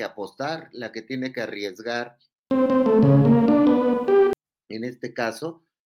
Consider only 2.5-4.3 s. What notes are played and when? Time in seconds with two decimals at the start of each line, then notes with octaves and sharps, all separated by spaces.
2.51 C4
2.70 C4
2.86 A3
3.03 C#3
3.25 A#3
3.48 D4
3.67 B3
4.08 G4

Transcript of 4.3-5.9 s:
en este caso,